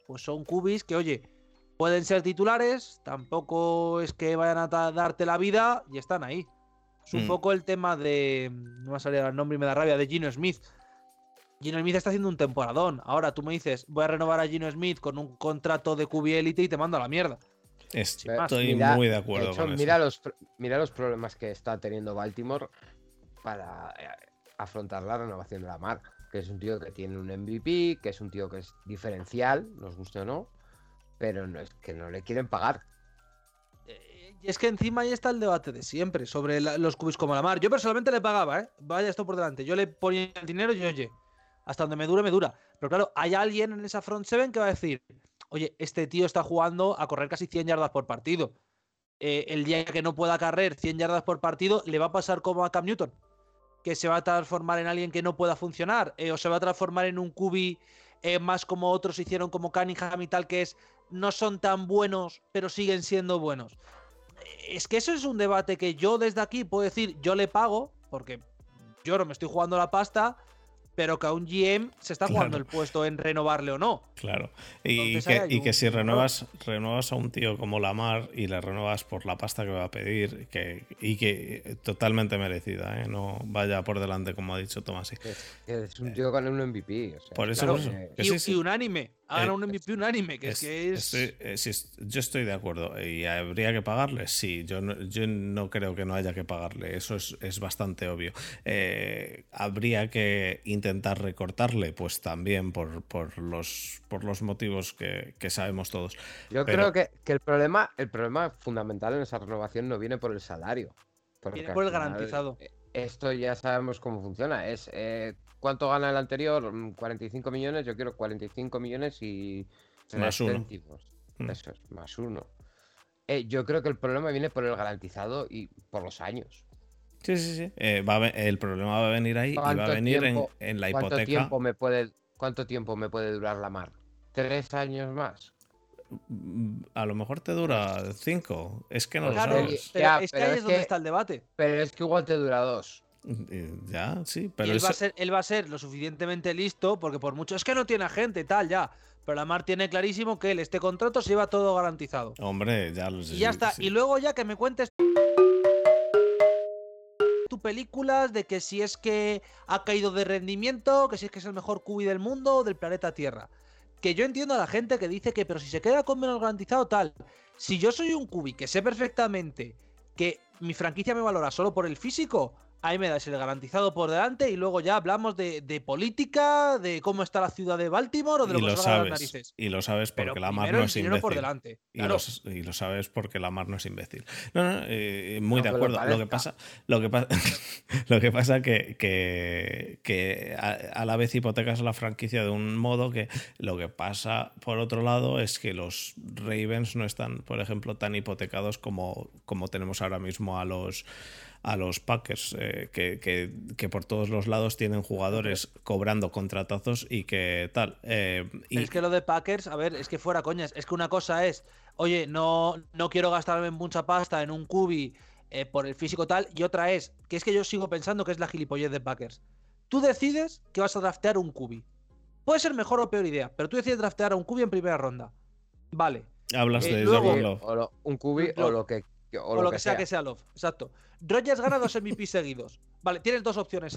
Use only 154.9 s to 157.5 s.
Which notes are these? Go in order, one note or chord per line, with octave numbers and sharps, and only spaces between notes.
F4
D5
F#4
D5
D#5
G#4
D#5
G#4